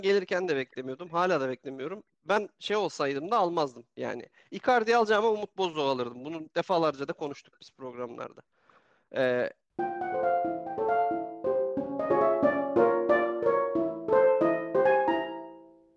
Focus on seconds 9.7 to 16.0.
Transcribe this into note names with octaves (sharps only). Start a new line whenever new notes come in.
F4 G5
F#5
A4 C5
F5
E4
G5
A4 C#5
F5
E4
G4 C5
C#4
D#5
F4 G#4 C#5
E5
C#4 D5
F4 A#4 C#5
F4 D5
A#4 C#5
E4
A4 C5
E4 D#5
G4 C5
G#5
E4 A#5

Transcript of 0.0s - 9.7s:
gelirken de beklemiyordum. Hala da beklemiyorum. Ben şey olsaydım da almazdım yani. Icardi'yi alacağıma Umut Bozdağ alırdım. Bunu defalarca da konuştuk biz programlarda. Ee,